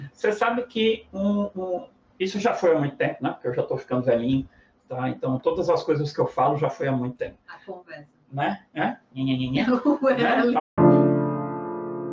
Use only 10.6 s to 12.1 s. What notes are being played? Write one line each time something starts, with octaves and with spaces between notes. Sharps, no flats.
C#3 F3 A3 D4 F4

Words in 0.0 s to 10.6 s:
Você sabe que um, um, isso já foi há muito tempo, né? Porque eu já estou ficando velhinho, tá? Então todas as coisas que eu falo já foi há muito tempo. A conversa. Né? É? Né?